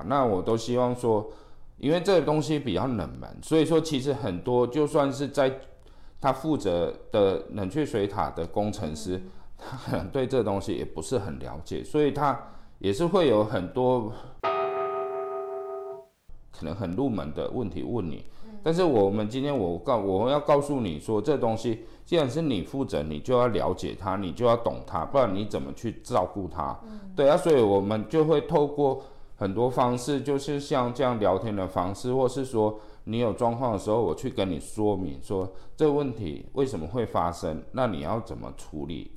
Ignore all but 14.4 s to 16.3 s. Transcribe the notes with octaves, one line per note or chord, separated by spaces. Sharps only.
G4 G#4 E5 F#5 A#5 D#6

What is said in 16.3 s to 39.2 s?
可能很入门的问题问你，但是我们今天我告我要告诉你说，这东西既然是你负责，你就要了解它，你就要懂它，不然你怎么去照顾它？对啊，所以我们就会透过很多方式，就是像这样聊天的方式，或是说你有状况的时候，我去跟你说明说这个问题为什么会发生，那你要怎么处理？